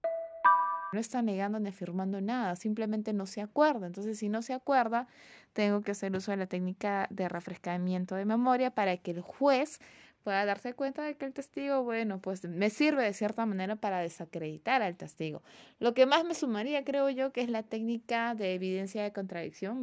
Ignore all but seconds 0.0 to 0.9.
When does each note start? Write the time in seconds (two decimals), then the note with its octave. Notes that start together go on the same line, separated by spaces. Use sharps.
0.04 E5
0.45 B5 D6 G6